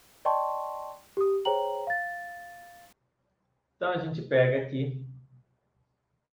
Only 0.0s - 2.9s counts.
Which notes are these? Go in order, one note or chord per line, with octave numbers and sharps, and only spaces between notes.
D5 D#5 G5 A5 C6 C#6
G4 D#6
G#4 C5 C#5 G5 A#5 F#7
F5 A6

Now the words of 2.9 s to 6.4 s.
Então, a gente pega aqui